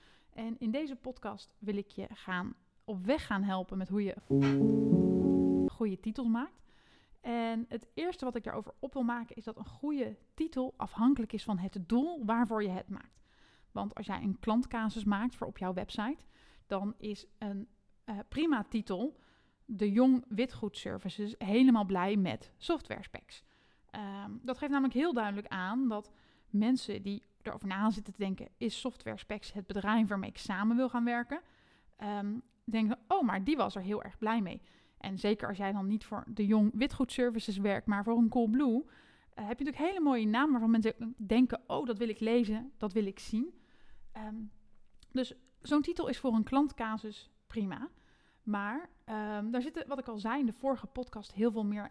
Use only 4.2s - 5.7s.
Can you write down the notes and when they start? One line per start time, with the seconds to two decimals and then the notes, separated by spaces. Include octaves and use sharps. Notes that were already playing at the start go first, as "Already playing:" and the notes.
4.30 C#3
4.61 A3
4.92 F#3
5.22 C#4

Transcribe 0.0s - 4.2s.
En in deze podcast wil ik je gaan op weg gaan helpen met hoe je